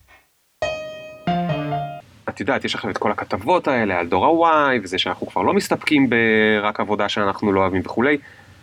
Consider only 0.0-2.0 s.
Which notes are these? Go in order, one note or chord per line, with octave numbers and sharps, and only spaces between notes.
D#5
F3 F5
D3 D#5
F5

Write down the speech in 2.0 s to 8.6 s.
את יודעת, יש לכם את כל הכתבות האלה על דור ה-Y, וזה שאנחנו כבר לא מסתפקים ברק עבודה שאנחנו לא אוהבים וכולי.